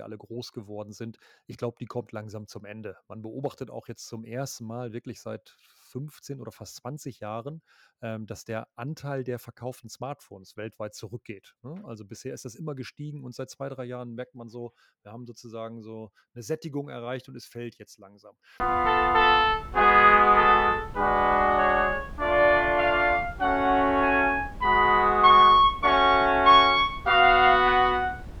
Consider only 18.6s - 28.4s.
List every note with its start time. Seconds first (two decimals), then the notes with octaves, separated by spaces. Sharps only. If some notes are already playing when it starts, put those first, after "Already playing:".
Already playing: B3 F4
18.83 A4
19.14 A4
19.74 G#3 B3 F#4 G#4
20.36 A4
20.96 G#3 D4 F#4 B4
21.58 C#5
22.18 A3 D4 F4 D5
22.79 F5
23.40 A3 C#4 F#4 F#5
24.01 G#5
24.62 G#3 B3 F#4 B5
25.23 C#6
25.84 A3 C#4 F#4 C#6
26.45 C#6
27.06 B3 F#4 F5
27.67 F#5